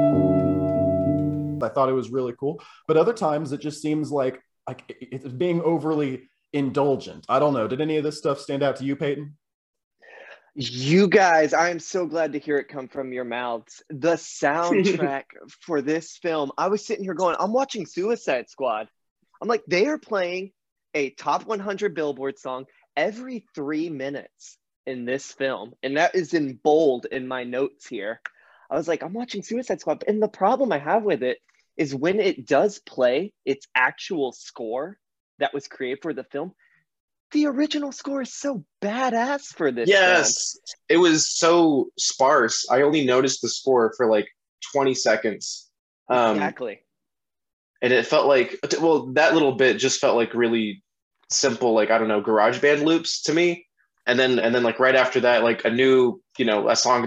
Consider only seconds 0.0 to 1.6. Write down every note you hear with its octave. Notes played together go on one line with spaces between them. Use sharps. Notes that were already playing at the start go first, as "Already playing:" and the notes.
Already playing: D3 E5
F#2
D3
F#2
D3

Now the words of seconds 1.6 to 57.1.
I thought it was really cool. But other times it just seems like like it's being overly indulgent. I don't know. Did any of this stuff stand out to you, Peyton? You guys, I am so glad to hear it come from your mouths. The soundtrack for this film, I was sitting here going, I'm watching Suicide Squad. I'm like, they are playing a top 100 Billboard song every three minutes in this film. And that is in bold in my notes here. I was like, I'm watching Suicide Squad. And the problem I have with it is when it does play its actual score that was created for the film, the original score is so badass for this. Yes, it was so sparse. I only noticed the score for like 20 seconds. Um, exactly. and it felt like well that little bit just felt like really simple like i don't know GarageBand loops to me and then and then like right after that like a new you know a song